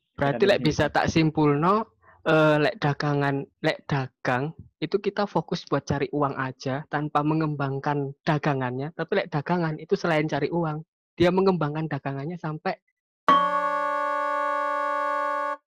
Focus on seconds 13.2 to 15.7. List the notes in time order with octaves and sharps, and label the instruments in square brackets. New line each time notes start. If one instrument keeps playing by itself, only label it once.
[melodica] D4 C#5 [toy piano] C#6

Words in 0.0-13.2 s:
Berarti lek bisa tak simpulno eh lek dagangan, lek dagang itu kita fokus buat cari uang aja tanpa mengembangkan dagangannya. Tapi lek dagangan itu selain cari uang, dia mengembangkan dagangannya sampai